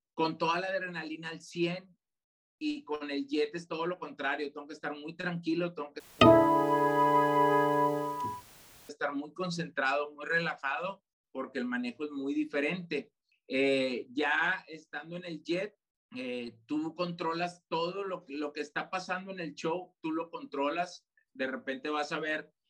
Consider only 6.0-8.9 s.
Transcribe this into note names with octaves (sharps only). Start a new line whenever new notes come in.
D3 E4 G#4 A4 D#5 B5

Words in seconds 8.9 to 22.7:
estar muy concentrado, muy relajado, porque el manejo es muy diferente. Eh, ya estando en el jet, eh, tú controlas todo lo, lo que está pasando en el show, tú lo controlas, de repente vas a ver